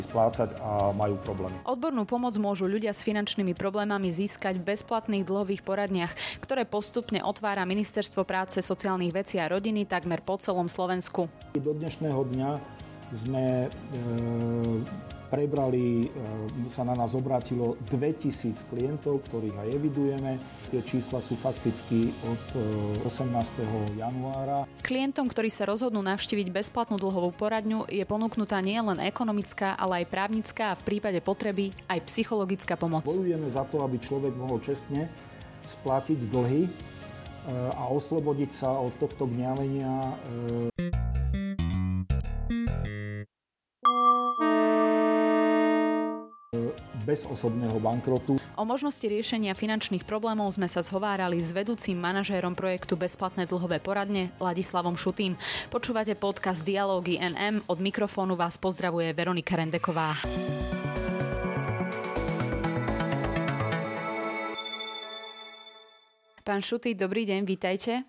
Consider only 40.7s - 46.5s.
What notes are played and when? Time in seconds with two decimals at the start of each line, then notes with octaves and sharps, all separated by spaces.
40.79 F3
40.92 A#1
41.14 C2
41.34 G3
41.59 E2
41.73 F#2
42.10 C2
42.24 D1
42.50 A#3
42.66 E1
42.84 G#2
43.85 B3 D6
44.40 A3 D#4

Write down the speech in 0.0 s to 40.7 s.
splácať a majú problémy. Odbornú pomoc môžu ľudia s finančnými problémami získať v bezplatných dlhových poradniach, ktoré postupne otvára Ministerstvo práce, sociálnych vecí a rodiny takmer po celom Slovensku. Do dnešného dňa sme e, prebrali, e, sa na nás obrátilo 2000 klientov, ktorých aj evidujeme. Tie čísla sú fakticky od 18. E, januára. Klientom, ktorí sa rozhodnú navštíviť bezplatnú dlhovú poradňu, je ponúknutá nielen ekonomická, ale aj právnická a v prípade potreby aj psychologická pomoc. Bojujeme za to, aby človek mohol čestne splatiť dlhy a oslobodiť sa od tohto gňavenia